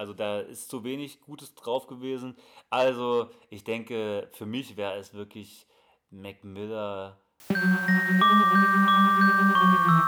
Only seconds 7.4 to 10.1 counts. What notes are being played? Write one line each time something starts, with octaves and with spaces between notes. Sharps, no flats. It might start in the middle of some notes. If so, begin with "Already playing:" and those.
G3
F#3 G6
F#3 A#6
G#3 D6
F#3
G3 G6
D6
G6
F#3 C#6
F3
E3 E6